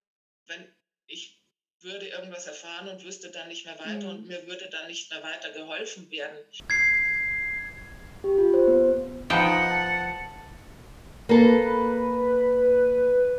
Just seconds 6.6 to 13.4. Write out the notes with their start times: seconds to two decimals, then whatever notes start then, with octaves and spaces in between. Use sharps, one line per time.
6.70 G#6 C7
8.24 G4
8.38 F4
8.54 C5
8.68 B3
9.30 F3 B3 D#4 F#5 G5
9.68 A5
11.29 A#3 A4 B4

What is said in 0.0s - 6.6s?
wenn ich würde irgendwas erfahren und wüsste dann nicht mehr weiter mhm. und mir würde dann nicht mehr weiter geholfen werden,